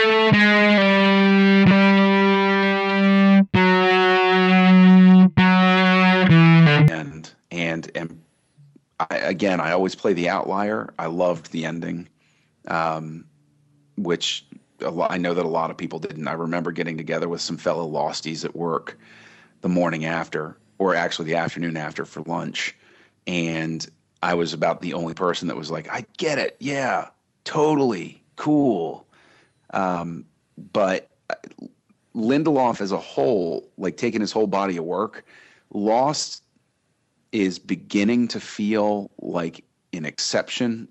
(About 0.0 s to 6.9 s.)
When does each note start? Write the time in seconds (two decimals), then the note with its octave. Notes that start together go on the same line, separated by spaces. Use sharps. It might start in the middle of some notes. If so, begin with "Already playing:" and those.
Already playing: A3
0.33 G#3
0.78 G3
1.67 F#3
1.70 G3
3.55 F#3
5.38 F#3
6.30 E3
6.67 D3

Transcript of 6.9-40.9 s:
end. And and I, again, I always play the outlier. I loved the ending, um, which lot, I know that a lot of people didn't. I remember getting together with some fellow Losties at work the morning after, or actually the afternoon after for lunch, and I was about the only person that was like, "I get it, yeah, totally, cool." Um, but Lindelof as a whole, like taking his whole body of work, Lost is beginning to feel like an exception